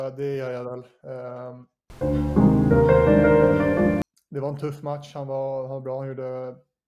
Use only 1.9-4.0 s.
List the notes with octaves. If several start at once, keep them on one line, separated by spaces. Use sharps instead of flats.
D2 C5
C3 D#3 G#3
D#2 A#4
C5
D#3 G#3 D4 D5
A#4
G2 C5
D4 D5
F3 G#3 D4 D5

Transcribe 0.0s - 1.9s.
det gör jag väl. Eh,